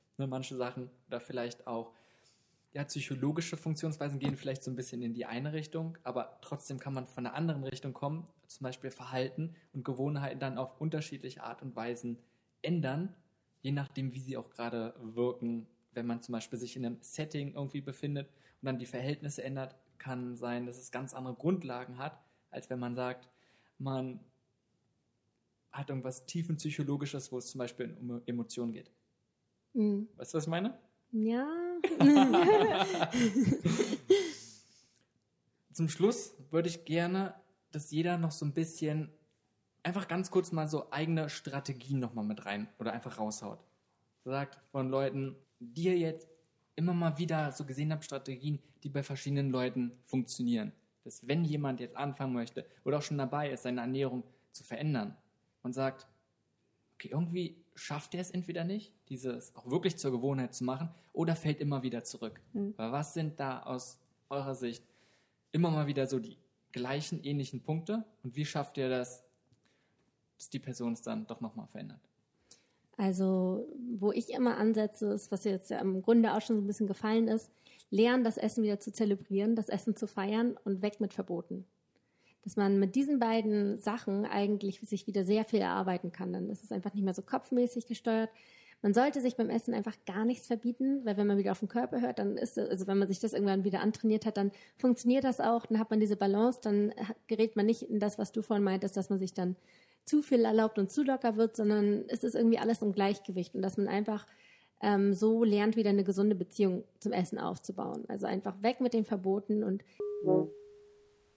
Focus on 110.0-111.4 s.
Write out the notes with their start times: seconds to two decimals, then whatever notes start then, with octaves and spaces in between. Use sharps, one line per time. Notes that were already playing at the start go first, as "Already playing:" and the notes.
Already playing: G#4
110.24 D#3 F#3